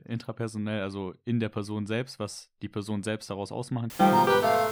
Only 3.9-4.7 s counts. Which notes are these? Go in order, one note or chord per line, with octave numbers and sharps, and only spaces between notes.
D#3 F3 G3 A3 G5
G#2 B2 A#5
G4 B4
A3 F5
C6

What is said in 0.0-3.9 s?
intrapersonell, also in der Person selbst, was die Person selbst daraus ausmachen